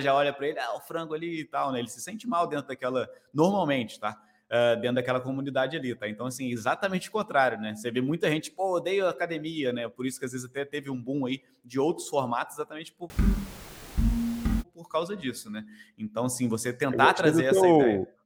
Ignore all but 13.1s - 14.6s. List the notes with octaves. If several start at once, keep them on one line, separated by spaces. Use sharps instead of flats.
G3
A#3
C4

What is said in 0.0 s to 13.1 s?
já olha para ele, ah, o frango ali e tal, né? Ele se sente mal dentro daquela. Normalmente, tá? Uh, dentro daquela comunidade ali, tá? Então, assim, exatamente o contrário, né? Você vê muita gente, pô, odeio academia, né? Por isso que às vezes até teve um boom aí de outros formatos exatamente por,